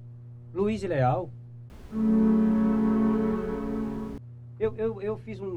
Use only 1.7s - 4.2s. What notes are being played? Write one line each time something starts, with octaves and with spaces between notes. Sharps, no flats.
C#3 F#3 A3